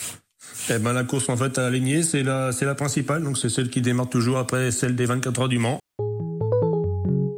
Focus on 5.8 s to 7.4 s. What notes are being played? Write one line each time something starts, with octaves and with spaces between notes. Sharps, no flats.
A2 G#4
E3
A2 A4
B4
E3 A4
G#4
F#2
C#3 F#3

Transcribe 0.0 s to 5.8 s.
Eh ben, la course en fait à Laigny, c'est la, c'est la principale, donc c'est celle qui démarre toujours après celle des 24 heures du Mans.